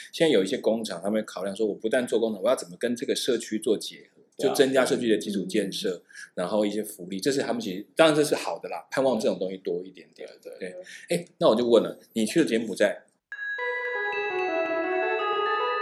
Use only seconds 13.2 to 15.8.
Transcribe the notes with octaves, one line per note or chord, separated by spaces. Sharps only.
G#6
B4 B6
B4
G#6
G#4
G#4 E7
F#4
E7
E4
E4 E7
F#4
G#6
A4
G#4 D#6
G#4
A4 A6
B4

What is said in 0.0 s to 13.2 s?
现在有一些工厂，他们会考量说，我不但做工厂，我要怎么跟这个社区做结就增加社区的基础建设，然后一些福利，这是他们其实当然这是好的啦，盼望这种东西多一点点。对对哎，那我就问了，你去了柬埔寨